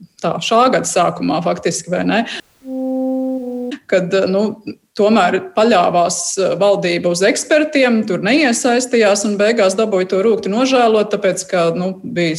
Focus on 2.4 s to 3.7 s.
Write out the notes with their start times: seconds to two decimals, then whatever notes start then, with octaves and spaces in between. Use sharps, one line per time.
2.64 C4
3.39 B3